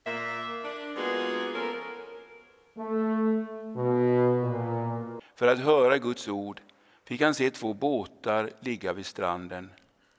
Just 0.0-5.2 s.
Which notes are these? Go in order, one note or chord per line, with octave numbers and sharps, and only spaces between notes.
A#2 A#3 E5
D4
G#3 A#3 B3 F4 F#4 G#4
F3 B3 C#4 A4 A#4
A3
B2
A#2